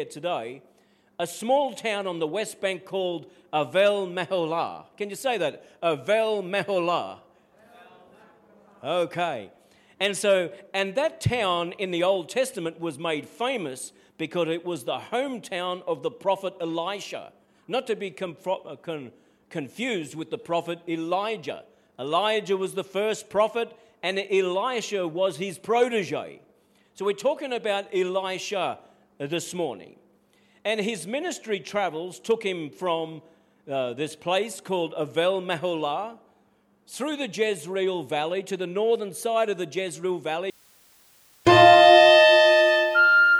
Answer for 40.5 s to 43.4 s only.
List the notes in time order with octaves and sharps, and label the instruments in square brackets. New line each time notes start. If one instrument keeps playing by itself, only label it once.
[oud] F4 [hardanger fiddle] D#5 A5
[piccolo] F6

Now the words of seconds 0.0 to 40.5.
today, a small town on the west bank called Avel Meholah. Can you say that? Avel Meholah. Okay. And so, and that town in the Old Testament was made famous because it was the hometown of the prophet Elisha, not to be uh, con- confused with the prophet Elijah. Elijah was the first prophet, and Elisha was his protege. So we're talking about Elisha this morning. And his ministry travels took him from uh, this place called Avel Meholah through the Jezreel Valley to the northern side of the Jezreel Valley.